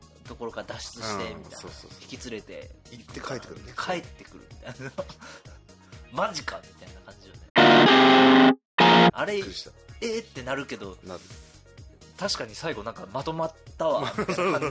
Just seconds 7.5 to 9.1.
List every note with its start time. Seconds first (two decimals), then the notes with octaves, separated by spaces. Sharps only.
7.57 D3 A3 A#3 D#4 F4 F#4
7.86 C4 G4 G#4
8.80 F3 A#3 G#4 A#4 G#5 A#5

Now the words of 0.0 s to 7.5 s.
ところから脱出して、うんみたいな。引き連れて、行って帰ってくるね帰ってくるみたいな。マジかみたいな感じよね。